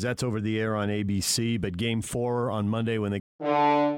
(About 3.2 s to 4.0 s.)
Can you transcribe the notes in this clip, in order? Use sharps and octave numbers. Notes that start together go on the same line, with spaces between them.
D3